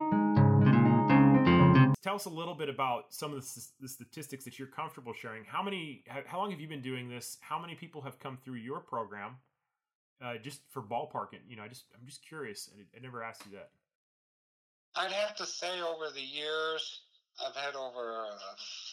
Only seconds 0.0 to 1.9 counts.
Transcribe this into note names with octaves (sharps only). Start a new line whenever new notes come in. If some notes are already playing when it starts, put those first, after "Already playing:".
Already playing: D#4
G#3
G#2 C#3
G#3
C3
A#2
D#4
C#2 C#3 C4
C4
F2 F3
C#3
C3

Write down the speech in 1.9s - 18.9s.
Tell us a little bit about some of the, the, statistics that you're comfortable sharing. How many? How long have you been doing this? How many people have come through your program? Uh, just for ballparking, you know, I just I'm just curious. I, I never asked you that. I'd have to say over the years, I've had over uh,